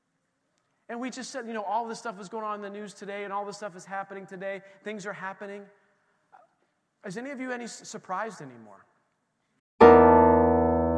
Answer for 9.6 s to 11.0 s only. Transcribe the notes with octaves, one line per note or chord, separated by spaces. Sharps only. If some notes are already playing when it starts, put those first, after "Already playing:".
E2 D#4 A#4 A5 D6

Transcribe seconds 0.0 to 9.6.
And we just said, you know, all this stuff is going on in the news today and all this stuff is happening today. Things are happening. Is any of you any surprised anymore?